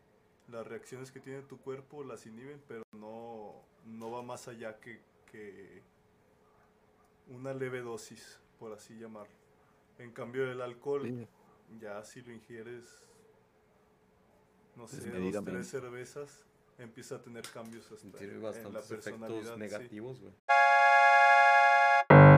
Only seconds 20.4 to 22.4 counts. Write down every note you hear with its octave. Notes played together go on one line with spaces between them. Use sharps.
C#5 F5 G#5
G1